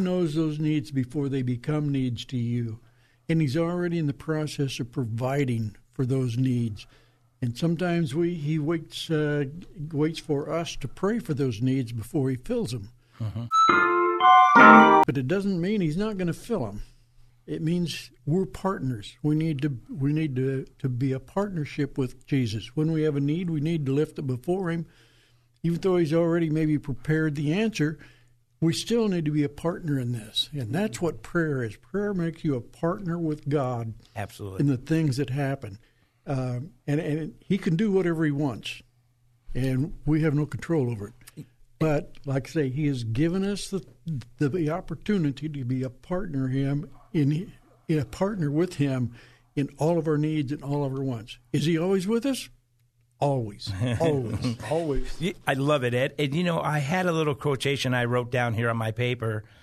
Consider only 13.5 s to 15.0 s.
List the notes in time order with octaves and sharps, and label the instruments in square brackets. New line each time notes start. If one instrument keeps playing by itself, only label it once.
[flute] E6
[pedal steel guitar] F4 D#6 F6 [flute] A4
[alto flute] F#5 [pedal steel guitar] C6 [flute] D6
[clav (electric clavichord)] D#3 A#4 [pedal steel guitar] A3 G4 [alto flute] C4
[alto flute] G4 [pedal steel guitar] B5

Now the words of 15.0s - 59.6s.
But it doesn't mean He's not going to fill them. It means we're partners. We need to we need to, to be a partnership with Jesus. When we have a need, we need to lift it before Him, even though He's already maybe prepared the answer we still need to be a partner in this. And that's what prayer is. Prayer makes you a partner with God. Absolutely. In the things that happen. Um, and, and He can do whatever He wants. And we have no control over it. But, like I say, He has given us the, the, the opportunity to be a partner Him in, in a partner with Him in all of our needs and all of our wants. Is He always with us? Always, always, always. I love it, Ed. And you know, I had a little quotation I wrote down here on my paper,